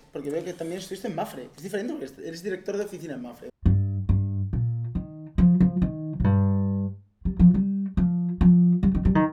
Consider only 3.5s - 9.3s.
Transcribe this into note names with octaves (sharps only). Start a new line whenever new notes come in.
G2
G2
A#2
D#3
F3
F3
D#3
A#2
G2
G3
F3
G3
F3
F3
G3
D#3
G3
D#3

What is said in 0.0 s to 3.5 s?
Porque veo que también estuviste en Mafre. ¿Es diferente? Porque eres director de oficina en Mafre.